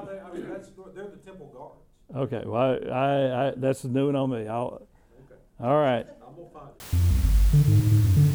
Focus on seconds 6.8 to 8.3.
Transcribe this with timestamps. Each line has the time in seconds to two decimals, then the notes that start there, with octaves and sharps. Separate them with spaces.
6.93 F2
7.11 B1
7.23 G1
7.37 G1
7.53 D3
7.68 G#2
7.79 G#2
7.92 G#2
8.04 F#2
8.17 D3